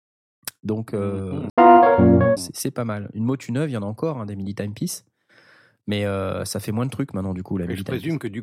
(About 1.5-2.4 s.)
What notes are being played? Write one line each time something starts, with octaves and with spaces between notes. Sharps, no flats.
B3 E4 F4 F5 A#5
A#4 C#5
F#2 A#2
C#5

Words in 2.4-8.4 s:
c'est pas mal. Une Motu neuve, il y en a encore hein, des mini timepiece, mais euh, ça fait moins de trucs maintenant du coup la je présume que du